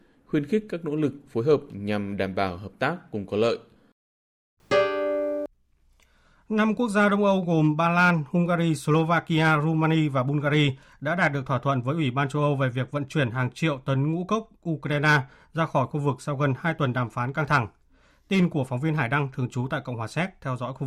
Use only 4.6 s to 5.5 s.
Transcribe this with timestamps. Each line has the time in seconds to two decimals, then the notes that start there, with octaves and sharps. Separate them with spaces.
4.71 D4 G4 G#4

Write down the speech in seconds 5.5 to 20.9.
Năm quốc gia Đông Âu gồm Ba Lan, Hungary, Slovakia, Romania và Bulgaria đã đạt được thỏa thuận với Ủy ban châu Âu về việc vận chuyển hàng triệu tấn ngũ cốc Ukraine ra khỏi khu vực sau gần 2 tuần đàm phán căng thẳng. Tin của phóng viên Hải Đăng thường trú tại Cộng hòa Séc theo dõi khu